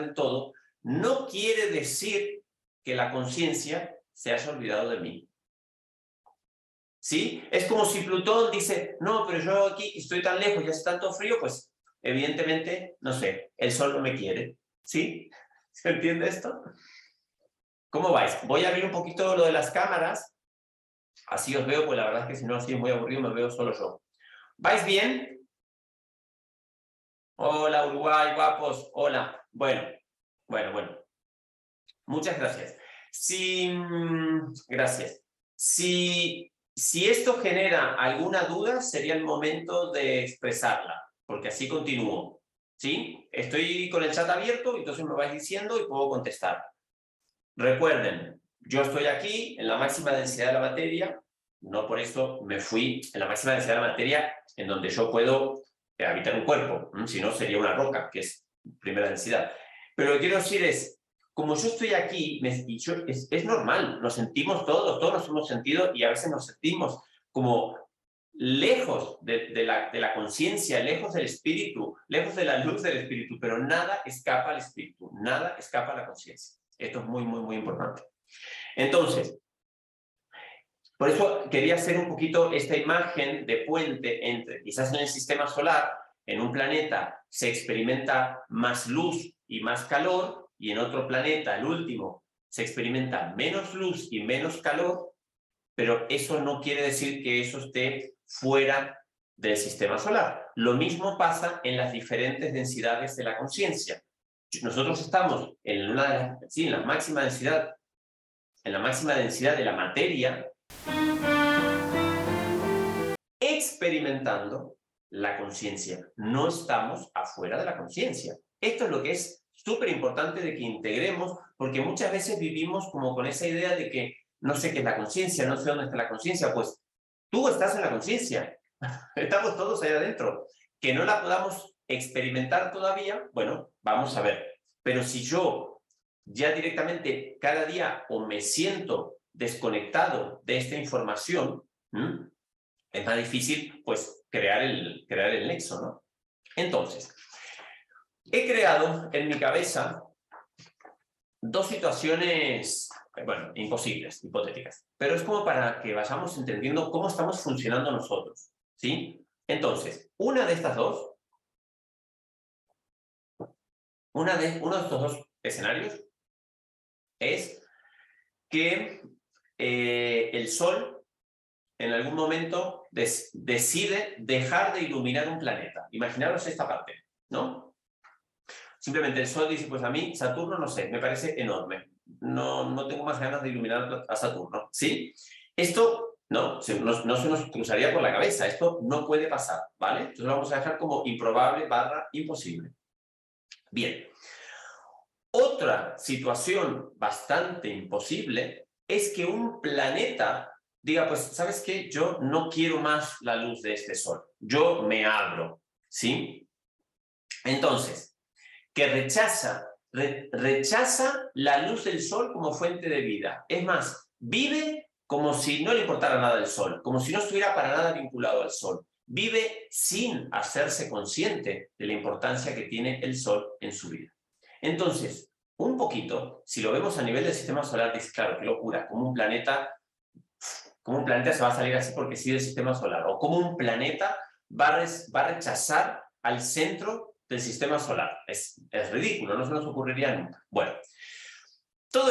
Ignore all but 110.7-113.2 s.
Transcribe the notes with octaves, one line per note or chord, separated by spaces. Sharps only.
G1 F2 D3 D#4
G1 F2 D3 D4
G1 G2 E3
G1 G2 E3 E4
G#2 F3 A3 F4
G#2 F3 A3 G4
E3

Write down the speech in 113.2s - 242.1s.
experimentando la conciencia. No estamos afuera de la conciencia. Esto es lo que es súper importante de que integremos, porque muchas veces vivimos como con esa idea de que no sé qué es la conciencia, no sé dónde está la conciencia. Pues tú estás en la conciencia, estamos todos ahí adentro. Que no la podamos experimentar todavía, bueno, vamos a ver. Pero si yo ya directamente cada día o me siento desconectado de esta información, es más difícil, pues, crear el, crear el nexo, ¿no? Entonces, he creado en mi cabeza dos situaciones, bueno, imposibles, hipotéticas, pero es como para que vayamos entendiendo cómo estamos funcionando nosotros, ¿sí? Entonces, una de estas dos, una de, uno de estos dos escenarios es que eh, el Sol en algún momento decide dejar de iluminar un planeta. Imaginaros esta parte, ¿no? Simplemente el Sol dice, pues a mí Saturno, no sé, me parece enorme. No, no tengo más ganas de iluminar a Saturno, ¿sí? Esto no, no, se nos cruzaría por la cabeza, esto no puede pasar, ¿vale? Entonces lo vamos a dejar como improbable barra imposible. Bien. Otra situación bastante imposible es que un planeta diga, pues, ¿sabes qué? Yo no quiero más la luz de este sol. Yo me abro, ¿sí? Entonces, que rechaza, rechaza la luz del sol como fuente de vida. Es más, vive como si no le importara nada el sol, como si no estuviera para nada vinculado al sol. Vive sin hacerse consciente de la importancia que tiene el sol en su vida. Entonces, un poquito, si lo vemos a nivel del sistema solar, es claro, qué locura, como un planeta cómo un planeta se va a salir así porque sí del sistema solar, o cómo un planeta va va a rechazar al centro del sistema solar. Es, es ridículo, no se nos ocurriría nunca. Bueno, todo